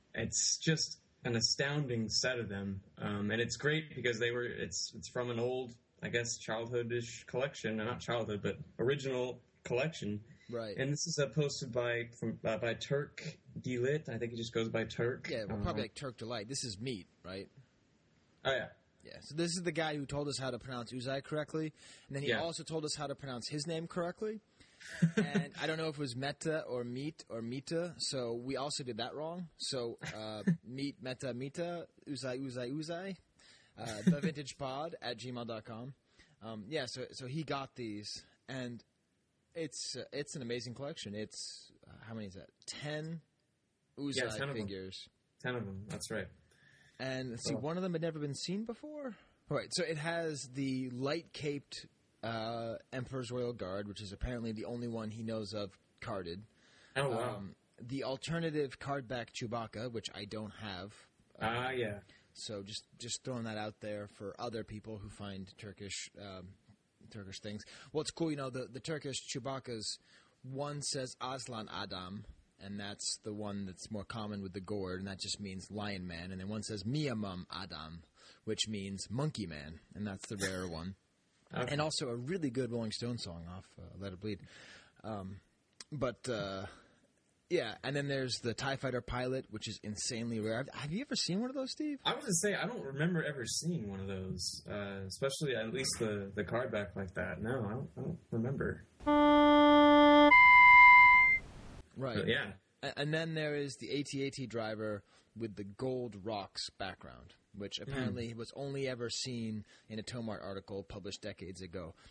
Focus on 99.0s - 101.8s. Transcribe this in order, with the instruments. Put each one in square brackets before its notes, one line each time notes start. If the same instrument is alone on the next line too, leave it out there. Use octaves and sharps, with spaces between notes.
[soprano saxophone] D4
[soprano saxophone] B5 [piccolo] C7